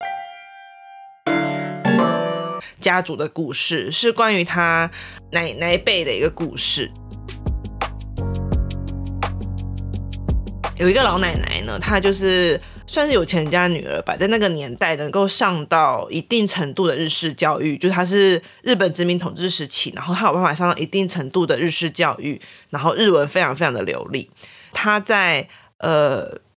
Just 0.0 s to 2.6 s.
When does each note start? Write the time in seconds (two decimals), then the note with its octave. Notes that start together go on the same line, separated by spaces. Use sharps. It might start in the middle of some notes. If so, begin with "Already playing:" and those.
0.01 F5 G5 B6
1.27 D3 F#3 E4 F5
1.85 C#3 G3 A#3 C#4 C#5 A5
1.99 E3 F#3 C4 C5 D5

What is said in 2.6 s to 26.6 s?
家族的故事，是关于他奶奶辈的一个故事。有一个老奶奶呢，她就是。算是有钱人家的女儿吧，在那个年代能够上到一定程度的日式教育，就是她是日本殖民统治时期，然后她有办法上到一定程度的日式教育，然后日文非常非常的流利。她在呃